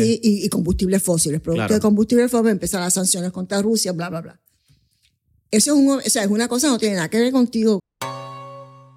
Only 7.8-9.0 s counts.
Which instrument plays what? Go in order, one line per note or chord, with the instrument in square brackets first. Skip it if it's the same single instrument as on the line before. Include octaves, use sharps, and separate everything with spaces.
[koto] C3 [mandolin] C#5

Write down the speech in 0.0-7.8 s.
y, sí, y, y combustibles fósiles. Productos Claro. de combustibles fósiles, empiezan las sanciones contra Rusia, bla, bla, bla. Eso es, un, o sea, es una cosa que no tiene nada que ver contigo,